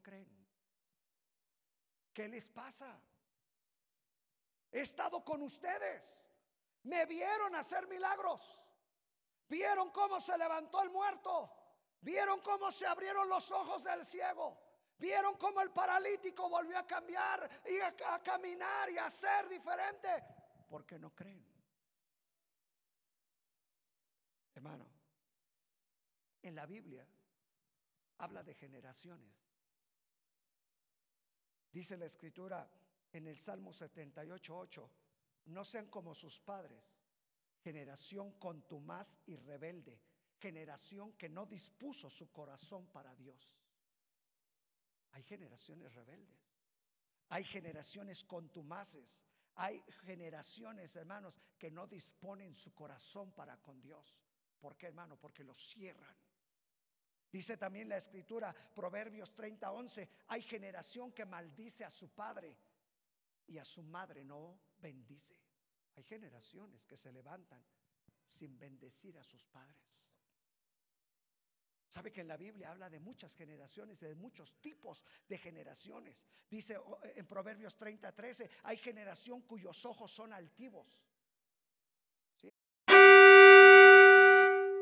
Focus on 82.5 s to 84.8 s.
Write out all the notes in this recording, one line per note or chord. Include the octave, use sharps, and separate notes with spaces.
G4 F#5